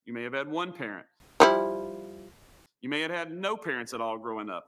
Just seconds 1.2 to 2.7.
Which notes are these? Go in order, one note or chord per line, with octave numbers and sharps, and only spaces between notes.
F3 G3 E4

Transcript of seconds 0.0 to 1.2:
You may have had one parent.